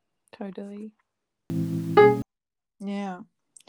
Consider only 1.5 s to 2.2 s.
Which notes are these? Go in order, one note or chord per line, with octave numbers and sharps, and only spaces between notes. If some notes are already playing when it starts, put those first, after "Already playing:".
Already playing: A2 E3 G#3 C4 E4
B2 G3 A#3 C#4 G#4